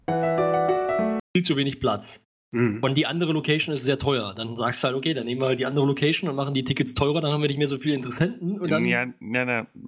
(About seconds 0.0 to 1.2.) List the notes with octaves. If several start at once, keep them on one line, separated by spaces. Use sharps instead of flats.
E3 F#5
E5
F#4 D5
F#5
F#4 F#5
E5
A3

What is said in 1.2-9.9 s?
viel zu wenig Platz. Mhm. Und die andere Location ist sehr teuer. Dann sagst du halt, okay, dann nehmen wir halt die andere Location und machen die Tickets teurer, dann haben wir nicht mehr so viele Interessenten und dann. ja, ja, ja,